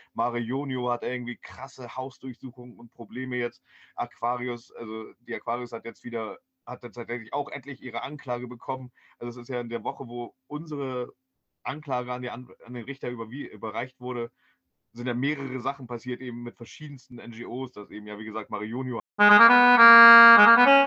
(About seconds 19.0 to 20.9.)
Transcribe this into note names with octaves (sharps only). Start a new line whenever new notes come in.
G#3
G#3
A#3
B3
A#3
G#3
A#3
B3
C#4